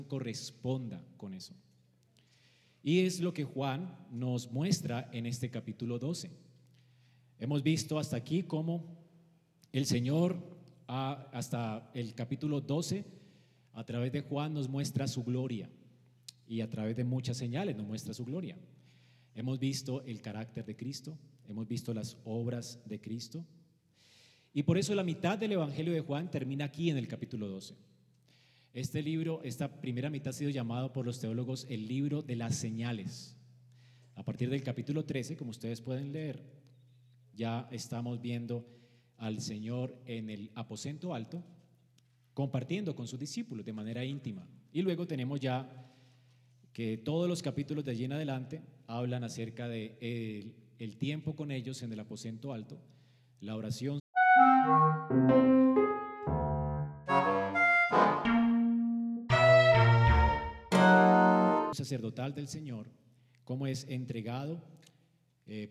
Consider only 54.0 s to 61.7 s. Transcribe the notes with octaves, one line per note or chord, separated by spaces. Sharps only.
F#5
C4
D#3
C3
C4
G#4
D2
C#3 F#3 C#5
G2
F5
F#2 D3 F3 G#3 B3
A#3
B2 E5
A#2 A#4
D2
F#3 A#3 D#4 F4 G4 A4 C#5 F#5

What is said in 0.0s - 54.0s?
corresponda con eso. Y es lo que Juan nos muestra en este capítulo 12. Hemos visto hasta aquí cómo el Señor, hasta el capítulo 12, a través de Juan nos muestra su gloria y a través de muchas señales nos muestra su gloria. Hemos visto el carácter de Cristo, hemos visto las obras de Cristo. Y por eso la mitad del Evangelio de Juan termina aquí en el capítulo 12. Este libro, esta primera mitad ha sido llamado por los teólogos el libro de las señales. A partir del capítulo 13, como ustedes pueden leer, ya estamos viendo al Señor en el aposento alto, compartiendo con sus discípulos de manera íntima. Y luego tenemos ya que todos los capítulos de allí en adelante hablan acerca de el, tiempo con ellos en el aposento alto, la oración